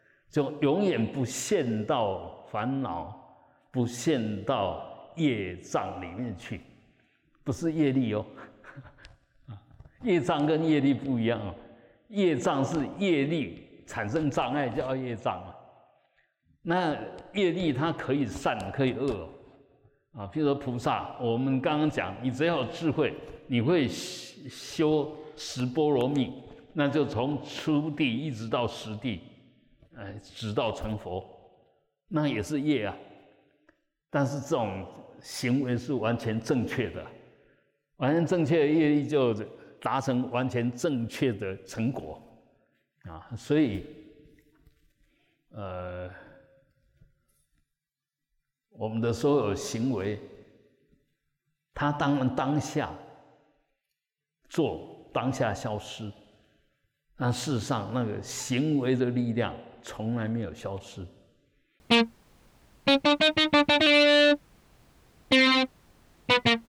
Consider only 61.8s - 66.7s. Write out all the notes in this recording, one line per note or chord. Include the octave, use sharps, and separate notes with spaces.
A#3
C#4
D4
D#4
D#4
D4
D4
D#4
D4
C4
B3
A#3